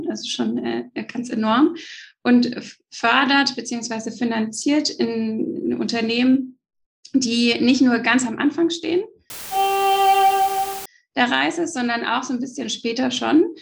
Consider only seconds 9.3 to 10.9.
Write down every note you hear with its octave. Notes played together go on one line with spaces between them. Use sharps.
G4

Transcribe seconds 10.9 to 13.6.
der Reise, sondern auch so ein bisschen später schon.